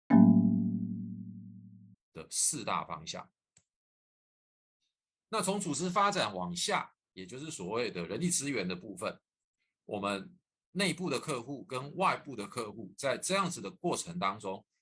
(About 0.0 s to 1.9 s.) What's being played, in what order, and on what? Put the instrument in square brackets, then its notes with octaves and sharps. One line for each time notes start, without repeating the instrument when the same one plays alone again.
[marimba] A2 F#3 G3 A3 A#3 C#4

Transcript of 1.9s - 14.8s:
的四大方向。那从组织发展往下，也就是所谓的人力资源的部分，我们内部的客户跟外部的客户在这样子的过程当中，